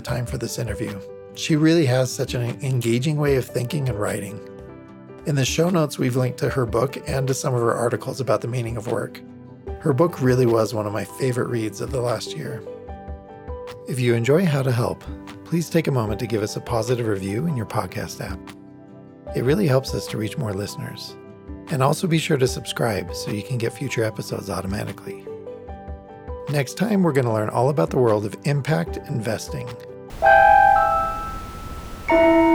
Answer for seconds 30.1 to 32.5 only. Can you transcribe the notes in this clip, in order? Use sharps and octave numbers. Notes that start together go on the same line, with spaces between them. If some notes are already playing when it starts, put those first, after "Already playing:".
E5 G5 G#5 G6
E6
E4 E5 A#5 C#7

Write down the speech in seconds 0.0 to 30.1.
time for this interview. She really has such an engaging way of thinking and writing. In the show notes, we've linked to her book and to some of her articles about the meaning of work. Her book really was one of my favorite reads of the last year. If you enjoy How to Help, please take a moment to give us a positive review in your podcast app. It really helps us to reach more listeners. And also be sure to subscribe so you can get future episodes automatically. Next time, we're going to learn all about the world of impact investing.